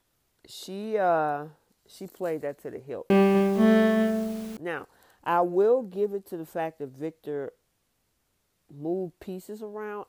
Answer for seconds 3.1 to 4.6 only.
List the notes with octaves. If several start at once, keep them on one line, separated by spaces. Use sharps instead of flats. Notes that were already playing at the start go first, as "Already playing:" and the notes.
Already playing: G3
A3